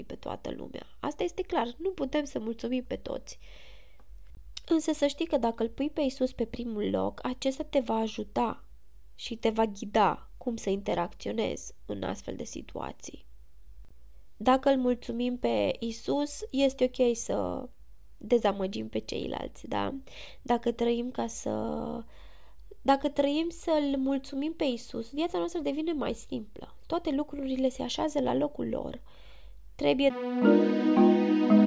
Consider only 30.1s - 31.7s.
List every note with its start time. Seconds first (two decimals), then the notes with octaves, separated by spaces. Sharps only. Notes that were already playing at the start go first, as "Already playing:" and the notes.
Already playing: B3
30.42 G#3 D4 D#4 F4 A#4 D5
30.96 G#3 B3 F4
31.50 G#3